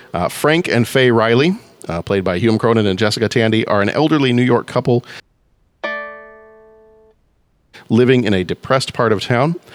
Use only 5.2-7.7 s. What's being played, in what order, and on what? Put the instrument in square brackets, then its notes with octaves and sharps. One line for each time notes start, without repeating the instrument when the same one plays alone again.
[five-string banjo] A3 D5